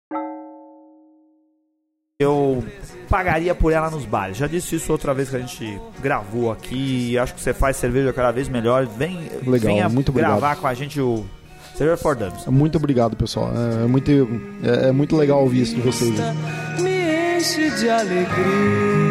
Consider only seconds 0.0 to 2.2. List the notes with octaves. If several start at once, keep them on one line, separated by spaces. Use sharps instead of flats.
D#4 C#5 F5 F#5 A5 E6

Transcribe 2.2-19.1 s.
eu pagaria por ela nos bares. Já disse isso outra vez que a gente gravou aqui. Acho que você faz cerveja cada vez melhor. Vem, Legal, venha muito obrigado. gravar com a gente o Cerveja for Dummies. Muito obrigado, pessoal. É, é muito, é, é muito legal ouvir isso de vocês. né? me enche de alegria